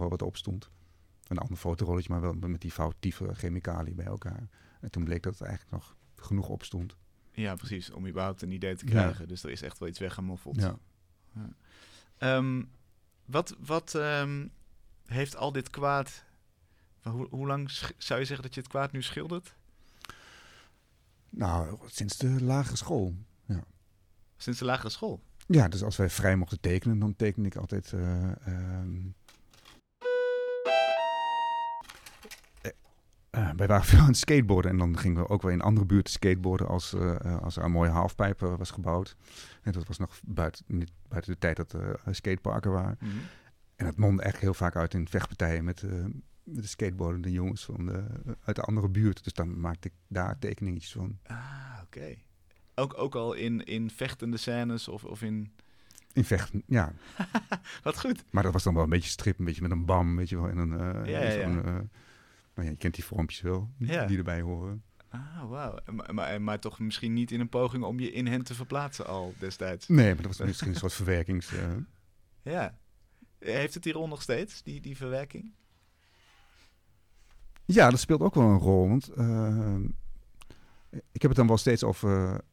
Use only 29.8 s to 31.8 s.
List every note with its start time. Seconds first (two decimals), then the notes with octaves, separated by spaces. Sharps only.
30.02 B4
30.65 E5 G5
30.98 A#5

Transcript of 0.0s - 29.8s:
wel wat op stond. Een ander fotorolletje, maar wel met die foutieve chemicaliën bij elkaar. En toen bleek dat het eigenlijk nog genoeg op stond. Ja, precies. Om überhaupt een idee te krijgen. Ja. Dus er is echt wel iets weggemoffeld. Ja. ja. Um, wat, wat um, heeft al dit kwaad... Hoe, hoe lang zou je zeggen dat je het kwaad nu schildert? Nou, sinds de lagere school. Ja. Sinds de lagere school? Ja, dus als wij vrij mochten tekenen, dan teken ik altijd... Uh,